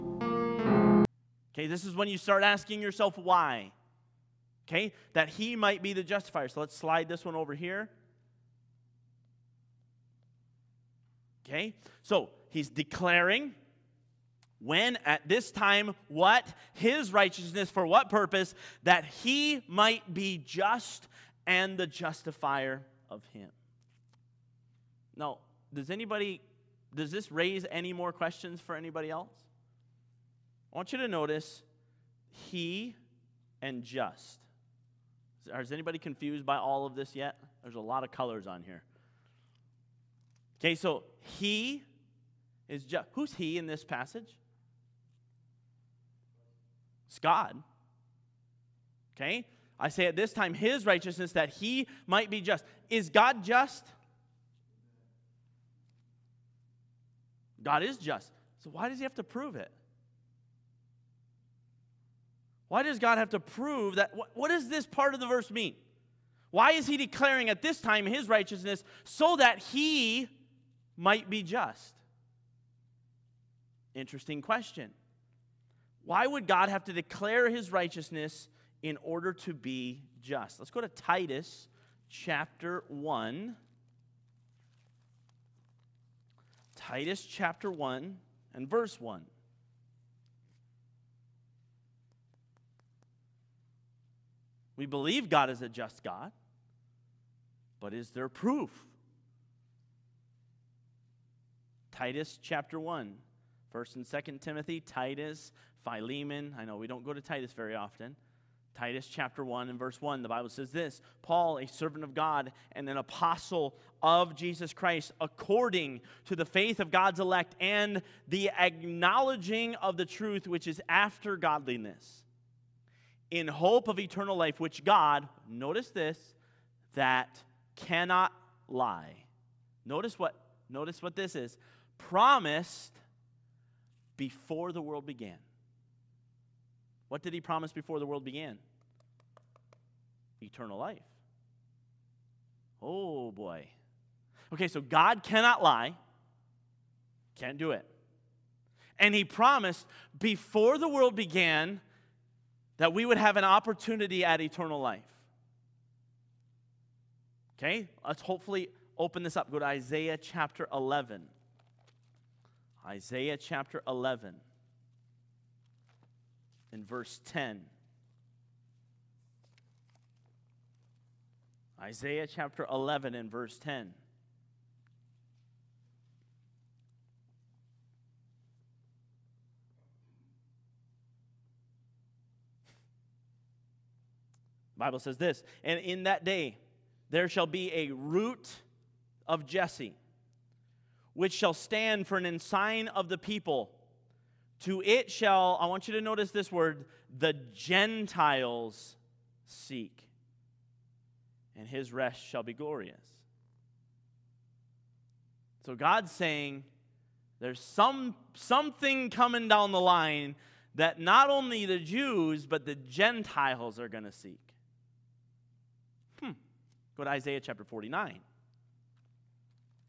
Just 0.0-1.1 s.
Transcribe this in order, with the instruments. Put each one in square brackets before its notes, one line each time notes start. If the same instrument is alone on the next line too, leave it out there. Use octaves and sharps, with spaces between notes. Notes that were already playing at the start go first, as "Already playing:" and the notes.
Already playing: [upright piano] C#2 C3 F3
[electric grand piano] A#3
A3
[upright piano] C#2 C3 F3 [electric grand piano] G#3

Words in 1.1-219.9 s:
Okay, this is when you start asking yourself why. Okay, that he might be the justifier. So let's slide this one over here. Okay, so he's declaring when at this time what? His righteousness for what purpose? That he might be just and the justifier of him. Now, does anybody does this raise any more questions for anybody else? I want you to notice he and just. Is anybody confused by all of this yet? There's a lot of colors on here. Okay, so he is just. Who's he in this passage? It's God. Okay? I say at this time, his righteousness that he might be just. Is God just? God is just. So why does he have to prove it? Why does God have to prove that? What, what does this part of the verse mean? Why is he declaring at this time his righteousness so that he might be just? Interesting question. Why would God have to declare his righteousness in order to be just? Let's go to Titus chapter 1. Titus chapter 1 and verse 1. We believe God is a just God, but is there proof? Titus chapter 1, 1st and 2nd Timothy, Titus, Philemon. I know we don't go to Titus very often. Titus chapter 1 and verse 1, the Bible says this Paul, a servant of God and an apostle of Jesus Christ, according to the faith of God's elect and the acknowledging of the truth which is after godliness, in hope of eternal life, which God, notice this, that cannot lie. Notice what, notice what this is promised before the world began. What did he promise before the world began? Eternal life. Oh boy. Okay, so God cannot lie, can't do it. And he promised before the world began that we would have an opportunity at eternal life. Okay, let's hopefully open this up. Go to Isaiah chapter 11. Isaiah chapter 11 in verse 10. Isaiah chapter 11 and verse 10. The Bible says this, and in that day there shall be a root of Jesse, which shall stand for an ensign of the people. To it shall, I want you to notice this word, the Gentiles seek, and his rest shall be glorious. So God's saying there's some, something coming down the line that not only the Jews, but the Gentiles are going to seek. Hmm. Go to Isaiah chapter 49.